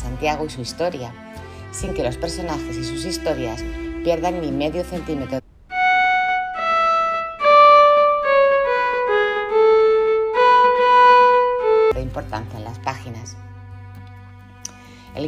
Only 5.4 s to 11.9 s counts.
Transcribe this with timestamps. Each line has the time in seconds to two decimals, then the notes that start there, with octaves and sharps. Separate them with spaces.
5.72 F#5
6.57 E5
7.41 D5
8.24 C#5
8.66 B4
9.08 G#4
9.51 A4
10.35 B4
10.77 B4
11.61 A4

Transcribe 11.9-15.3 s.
de importancia en las páginas. El